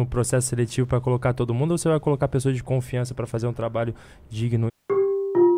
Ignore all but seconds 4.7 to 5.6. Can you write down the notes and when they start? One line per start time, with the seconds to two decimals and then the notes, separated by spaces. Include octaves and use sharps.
4.90 G4
5.35 F4